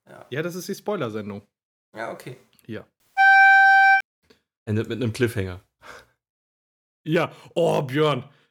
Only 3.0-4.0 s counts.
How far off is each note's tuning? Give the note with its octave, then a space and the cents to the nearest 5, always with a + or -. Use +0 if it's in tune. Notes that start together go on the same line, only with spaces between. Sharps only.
G5 -10